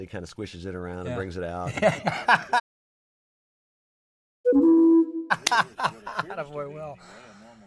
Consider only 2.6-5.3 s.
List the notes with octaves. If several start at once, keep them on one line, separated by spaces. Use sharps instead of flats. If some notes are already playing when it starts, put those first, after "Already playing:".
B4
C#4
E4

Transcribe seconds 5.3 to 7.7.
Attaboy, well.